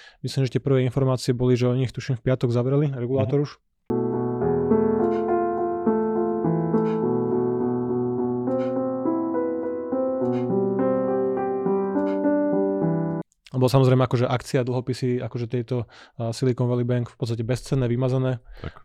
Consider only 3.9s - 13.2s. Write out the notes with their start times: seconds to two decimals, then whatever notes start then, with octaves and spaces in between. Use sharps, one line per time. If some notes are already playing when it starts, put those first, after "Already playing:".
Already playing: B2 A3 E4
4.13 B2
4.41 E2
4.71 A3
4.99 F4
5.28 F4
5.58 F4
5.86 A3
6.16 F4
6.44 E3
6.73 A3
7.02 B2
7.31 B2
7.60 B2
7.89 B2
8.18 B2
8.47 C4
8.76 C4
9.05 E4
9.34 B4
9.63 B4
9.92 C4
10.21 B2
10.50 G3
10.79 C4
11.08 G4
11.37 G4
11.66 G3
11.95 D4
12.24 D4
12.53 G3
12.81 E3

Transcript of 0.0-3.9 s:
Myslím, že tie prvé informácie boli, že oni ich tuším v piatok zavreli, regulátor uh-huh. už.